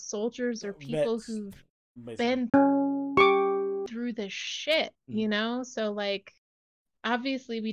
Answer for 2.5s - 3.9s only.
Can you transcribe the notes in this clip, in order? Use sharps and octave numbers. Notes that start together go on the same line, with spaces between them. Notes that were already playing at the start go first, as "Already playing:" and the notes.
C#4
G4 C#6 D6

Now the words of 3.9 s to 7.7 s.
through this shit you know? So like obviously we